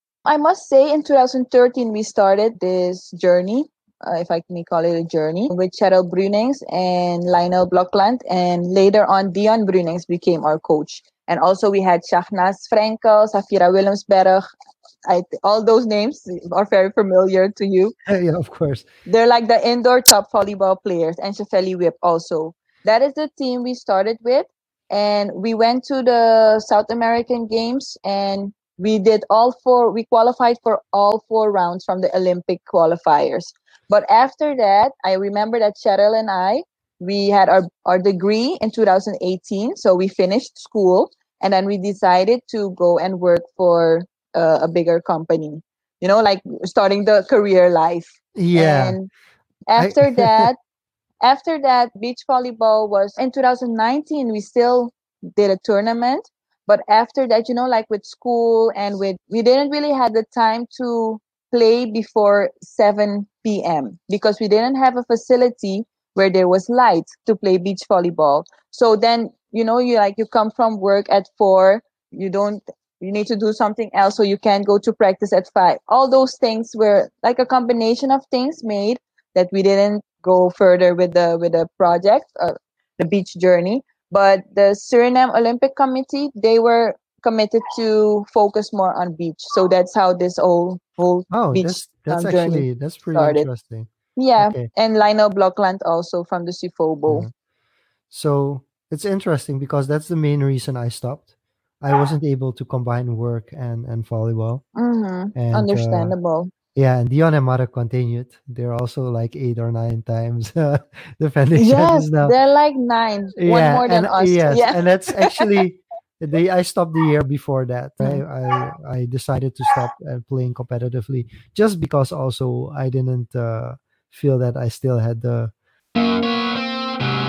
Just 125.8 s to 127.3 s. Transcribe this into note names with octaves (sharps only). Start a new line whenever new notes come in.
F#2 A#3
B3 C#5
C4
G#2 C3 F#3